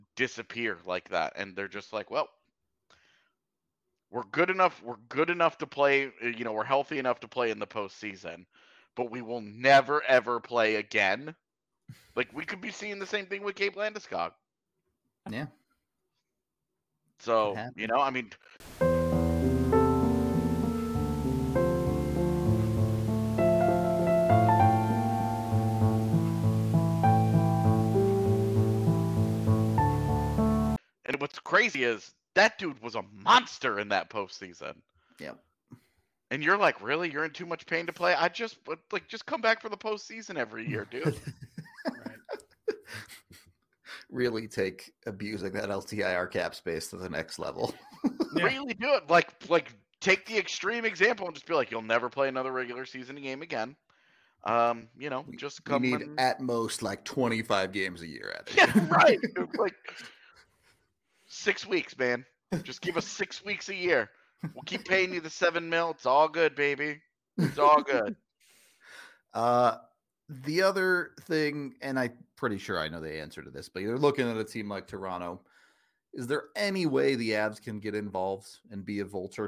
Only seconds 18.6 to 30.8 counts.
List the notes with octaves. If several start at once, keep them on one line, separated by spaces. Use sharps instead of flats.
E2 C5
E2
C3
C3 A4
A#3
E2
A#3
D2
C3
F3 C5
D2
F3
A2
A2
A3
F3 E5
F5
F3
E5
F3
E5
A2 F5
A5
A2 G5
A#3
A#3
A2
A2
E3
A2
E3
A2 G5
E3
A2
G3
A2
A2
E3
A2
A2
D2 A5
D2
A3